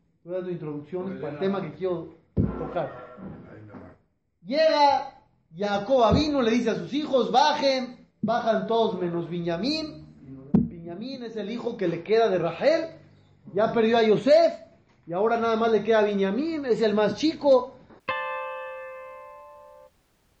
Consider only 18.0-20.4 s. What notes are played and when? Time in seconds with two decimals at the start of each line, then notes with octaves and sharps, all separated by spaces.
18.09 C5 D5 A5